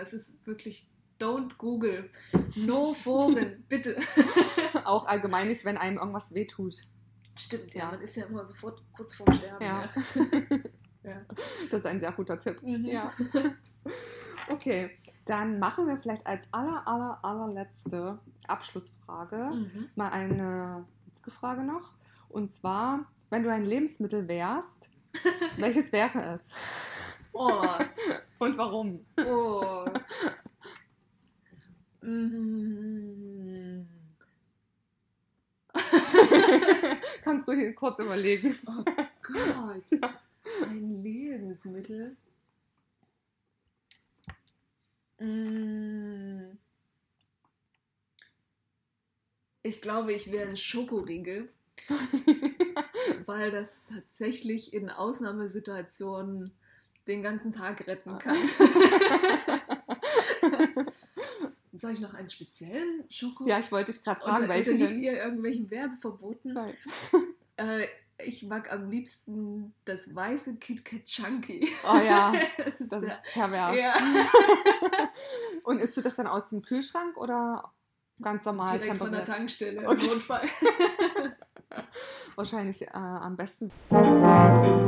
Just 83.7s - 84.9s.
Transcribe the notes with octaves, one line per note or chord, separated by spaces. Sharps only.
F3 G#3 A#3
D4
F3 G3 A3
A#2
B3
G3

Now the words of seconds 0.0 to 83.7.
das ist wirklich don't Google. No Foren, bitte. auch allgemein nicht, wenn einem irgendwas wehtut. Stimmt, ja, man ist ja immer sofort kurz vorm Sterben. Ja. ja. Ja. Das ist ein sehr guter Tipp. Mhm. Ja. Okay, dann machen wir vielleicht als aller, aller, allerletzte Abschlussfrage mhm. mal eine Frage noch. Und zwar, wenn du ein Lebensmittel wärst, welches wäre es? Oh. Und warum? Oh. Mhm. Kannst du kurz überlegen. Oh Gott. Ja. Ein Lebensmittel. Mm. Ich glaube, ich wäre ein Schokoriegel, weil das tatsächlich in Ausnahmesituationen den ganzen Tag retten kann. Soll ich noch einen speziellen Schoko? Ja, ich wollte dich gerade fragen, welchen denn? ihr irgendwelchen Werbeverboten? Nein. Äh, ich mag am liebsten das weiße KitKat Chunky. Oh ja, das, ist pervers. Ja. Und isst du das dann aus dem Kühlschrank oder ganz normal Direkt von der Tankstelle okay. im Notfall. Wahrscheinlich äh, am besten,